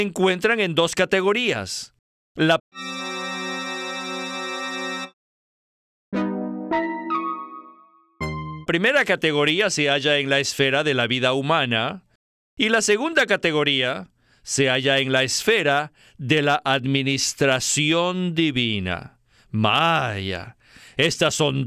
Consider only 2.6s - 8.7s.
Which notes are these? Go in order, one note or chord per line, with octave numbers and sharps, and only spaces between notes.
F#3 C4 D6 E6 A#6
G3 B3 D#4
E4 A#5 B6
C#6 D#6
D#2 C6